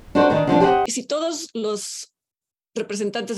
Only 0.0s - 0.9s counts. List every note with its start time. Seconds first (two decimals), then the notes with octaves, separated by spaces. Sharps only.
0.15 D4 D#4 F#4 A4 C5
0.30 D#3 D4 A#4
0.47 D3 F3 C4 D4
0.60 G4 G#4 C5 D5 D#5 F#5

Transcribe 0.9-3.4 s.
si todos los representantes